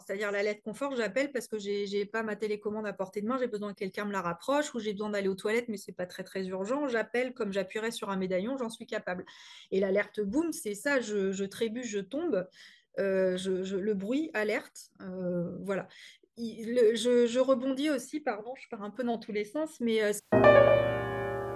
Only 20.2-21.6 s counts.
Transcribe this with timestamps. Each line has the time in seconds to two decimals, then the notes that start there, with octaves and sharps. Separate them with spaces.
20.32 C2 A#2 D#5
20.44 D5
20.55 C#5
20.68 D5